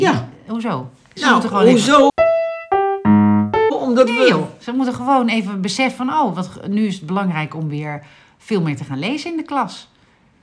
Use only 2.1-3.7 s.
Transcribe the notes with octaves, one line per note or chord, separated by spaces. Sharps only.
E5
G4
G#2
A4